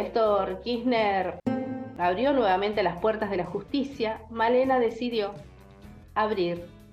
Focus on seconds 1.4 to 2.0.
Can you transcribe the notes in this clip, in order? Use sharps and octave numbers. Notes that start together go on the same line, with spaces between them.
C4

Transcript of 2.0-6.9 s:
abrió nuevamente las puertas de la justicia, Malena decidió abrir